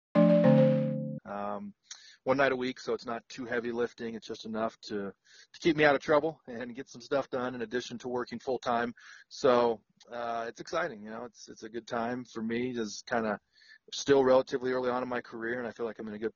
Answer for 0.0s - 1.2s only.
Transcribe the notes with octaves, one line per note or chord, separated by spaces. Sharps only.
F3 A3 D4 D5
D5
D3 A3 C4 C5
C5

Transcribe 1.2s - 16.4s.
Um, one night a week, so it's not too heavy lifting. It's just enough to to keep me out of trouble and get some stuff done in addition to working full time. So uh, it's exciting. You know, it's it's a good time for me. Just kind of still relatively early on in my career, and I feel like I'm in a good